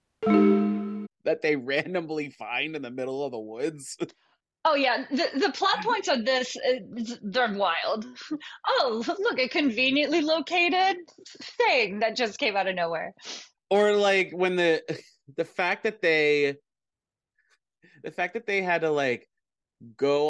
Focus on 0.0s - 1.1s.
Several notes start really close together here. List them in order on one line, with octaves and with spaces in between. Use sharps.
A4 G#3 D#4 G4